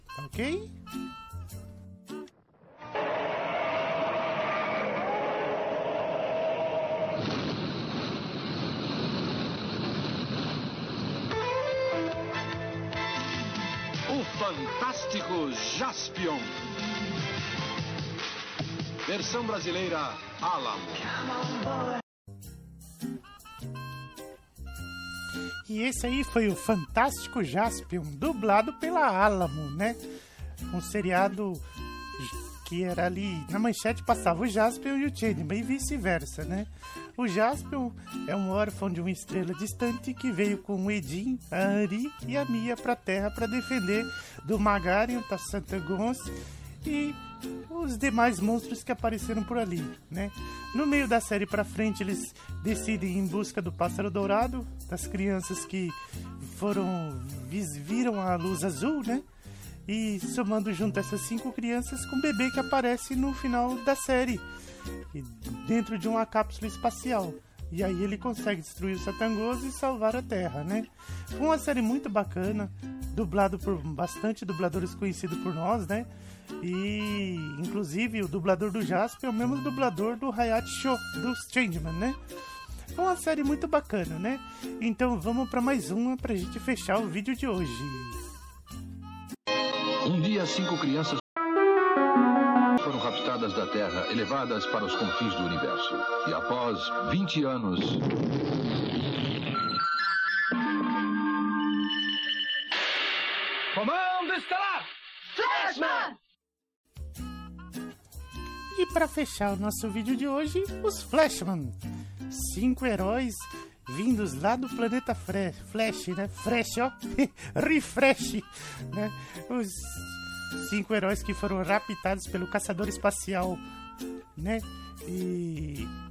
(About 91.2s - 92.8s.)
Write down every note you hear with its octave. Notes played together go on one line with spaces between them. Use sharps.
E4
G4
F#4
C#4
B3
C#4
B3